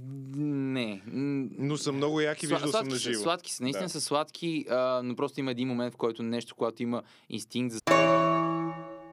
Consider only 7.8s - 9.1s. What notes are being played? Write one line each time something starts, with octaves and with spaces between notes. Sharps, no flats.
E3 C#5